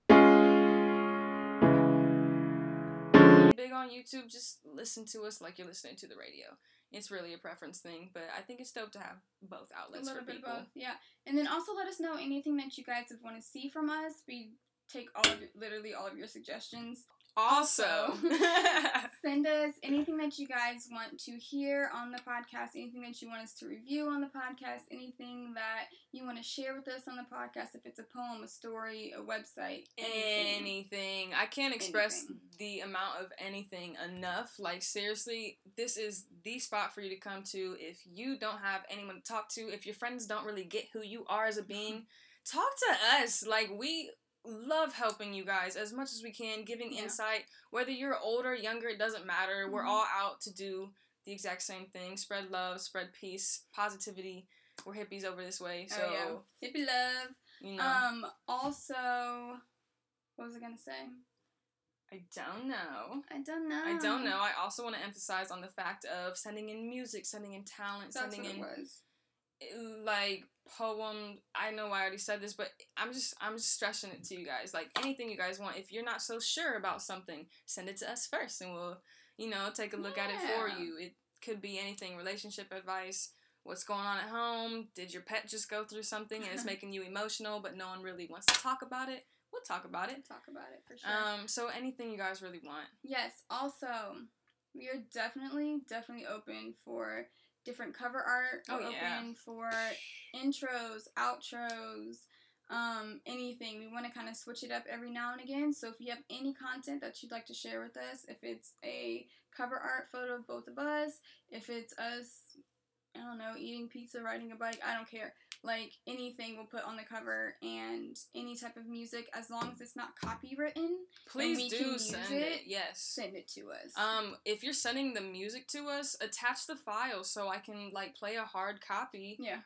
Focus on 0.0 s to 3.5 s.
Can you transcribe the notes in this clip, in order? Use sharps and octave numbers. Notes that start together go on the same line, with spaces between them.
G#3 C#4 F4 G#4
C#3 E3 G#3
D3 F3 G#3 C#4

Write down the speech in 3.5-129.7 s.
big on YouTube, just listen to us like you're listening to the radio. It's really a preference thing, but I think it's dope to have both a outlets little for bit both, yeah. And then also let us know anything that you guys would want to see from us. We take all of your, literally all of your suggestions. Also, Send us anything that you guys want to hear on the podcast, anything that you want us to review on the podcast, anything that you want to share with us on the podcast. If it's a poem, a story, a website, anything. anything. I can't express Anything. the amount of anything enough. Like seriously, this is the spot for you to come to if you don't have anyone to talk to. If your friends don't really get who you are as a being, talk to us. Like we love helping you guys as much as we can, giving Yeah. insight. Whether you're older, younger, it doesn't matter. We're Mhm. all out to do the exact same thing: spread love, spread peace, positivity. We're hippies over this way, so oh yeah, hippie love. you know. Um. Also, what was I gonna say? I don't know. I don't know. I don't know. I also want to emphasize on the fact of sending in music, sending in talent, That's sending what it in was. like poem. I know I already said this, but I'm just I'm just stressing it to you guys. Like anything you guys want. If you're not so sure about something, send it to us first, and we'll you know take a look at it for you. It could be anything: relationship advice. What's going on at home? Did your pet just go through something and it's making you emotional, but no one really wants to talk about it? We'll talk about it. talk about it for sure. Um, so anything you guys really want. Yes, also, we are definitely, definitely open for different cover art. Oh, We're yeah. open for intros, outros, um, anything. We want to kind of switch it up every now and again. So if you have any content that you'd like to share with us, if it's a cover art photo of both of us, if it's us, I don't know, eating pizza, riding a bike, I don't care. Like anything we'll put on the cover and any type of music as long as it's not copywritten, Please do send it, it. Yes. send it to us. Um, if you're sending the music to us, attach the file so I can like play a hard copy yeah.